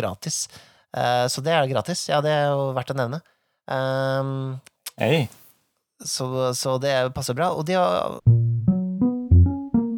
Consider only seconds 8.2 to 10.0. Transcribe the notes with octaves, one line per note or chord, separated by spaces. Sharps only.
A#2
F#3
B3
F2
C#4
A#3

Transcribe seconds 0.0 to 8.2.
gratis. Eh, så det er gratis. Ja, det er jo verdt å nevne. Um, Hei. så, så det passer bra. Og de har,